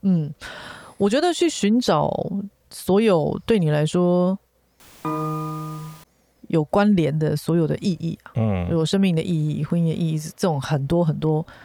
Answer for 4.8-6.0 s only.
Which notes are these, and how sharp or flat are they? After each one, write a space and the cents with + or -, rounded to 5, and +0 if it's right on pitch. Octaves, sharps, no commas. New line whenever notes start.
D#3 +0 B5 +10 D#6 -35